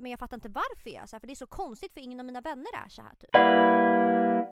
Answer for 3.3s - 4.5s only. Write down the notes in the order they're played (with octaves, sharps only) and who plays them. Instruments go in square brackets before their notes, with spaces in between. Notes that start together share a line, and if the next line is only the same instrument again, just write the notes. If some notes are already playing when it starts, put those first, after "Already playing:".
[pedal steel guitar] G3 A#3 E4 B4 [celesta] D5 F#5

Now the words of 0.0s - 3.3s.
Men jag fattar inte varför jag är så här för det är så konstigt för ingen av mina vänner är så här typ.